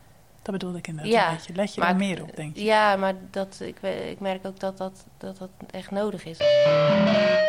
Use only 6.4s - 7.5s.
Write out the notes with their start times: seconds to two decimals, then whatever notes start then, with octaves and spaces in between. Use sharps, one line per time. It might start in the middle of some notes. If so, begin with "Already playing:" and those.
6.41 C3 D5
6.66 D#3
6.89 G#3
7.07 E5
7.13 F#3 D#5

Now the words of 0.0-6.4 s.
Dat bedoelde ik inderdaad Ja, een beetje. Let je maar er meer op, denk je? Ja, maar dat, ik, ik merk ook dat dat, dat, dat echt nodig is.